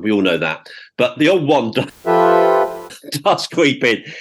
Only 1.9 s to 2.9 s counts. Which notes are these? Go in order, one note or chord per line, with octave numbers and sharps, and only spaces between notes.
F3 F4 G4 A4 B4 E5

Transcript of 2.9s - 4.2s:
does creep in.